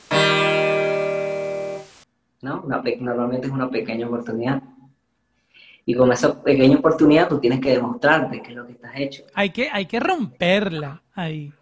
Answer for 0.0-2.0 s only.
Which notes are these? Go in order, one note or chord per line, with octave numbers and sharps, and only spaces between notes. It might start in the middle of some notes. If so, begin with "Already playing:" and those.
A#2 D#3 G3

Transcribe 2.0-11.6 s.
¿no? Una, normalmente es una pequeña oportunidad y con esa pequeña oportunidad tú tienes que demostrarte qué es lo que estás hecho. Hay que, hay que romperla ahí.